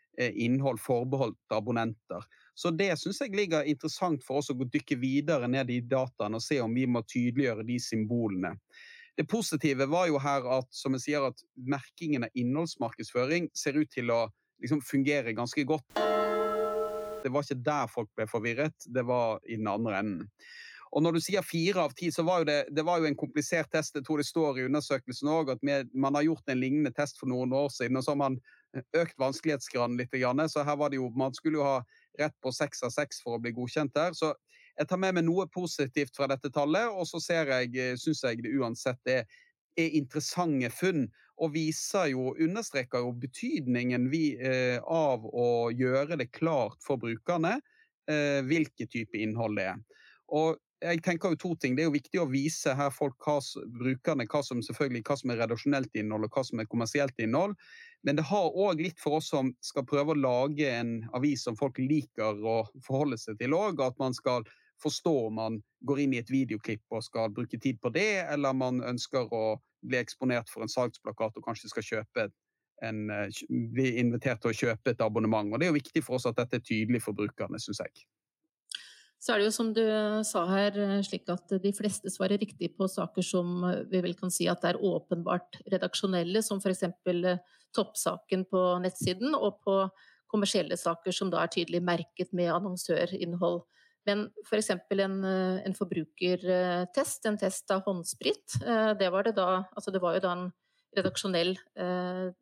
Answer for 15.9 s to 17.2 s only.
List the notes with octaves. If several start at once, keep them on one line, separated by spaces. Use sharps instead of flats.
G#3 F4 A4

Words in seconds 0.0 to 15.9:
eh, innhold forbeholdt abonnenter. Så det syns jeg ligger interessant for oss å dykke videre ned i dataen og se om vi må tydeliggjøre de symbolene. Det positive var jo her at som jeg sier, at merkingen av innholdsmarkedsføring ser ut til å liksom fungere ganske godt.